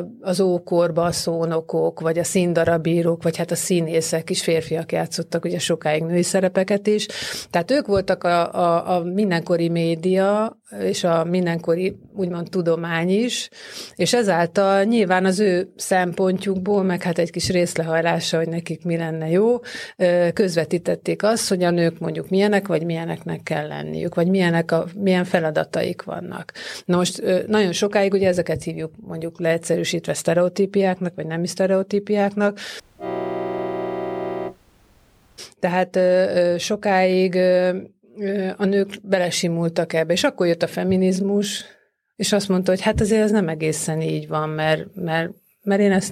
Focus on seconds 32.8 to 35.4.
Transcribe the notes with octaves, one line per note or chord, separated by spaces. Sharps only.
B2 F#3 E4 G4 D#5 F5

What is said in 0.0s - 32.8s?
az ókorban a szónokok, vagy a színdarabírók, vagy hát a színészek is férfiak játszottak ugye sokáig női szerepeket is. Tehát ők voltak a, a, a mindenkori média, és a mindenkori úgymond tudomány is, és ezáltal nyilván az ő szempontjukból, meg hát egy kis részlehajlása, hogy nekik mi lenne jó, közvetítették azt, hogy a nők mondjuk milyenek, vagy milyeneknek kell lenniük, vagy milyenek a, milyen feladataik vannak. Na most nagyon sokáig ugye ezeket hívjuk mondjuk leegyszerűsítve sztereotípiáknak, vagy nem sztereotípiáknak,